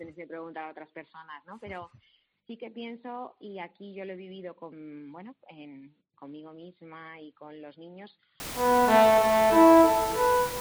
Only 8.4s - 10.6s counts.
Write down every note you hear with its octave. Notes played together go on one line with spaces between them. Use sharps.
B3
A3
A3
E4
A4
B4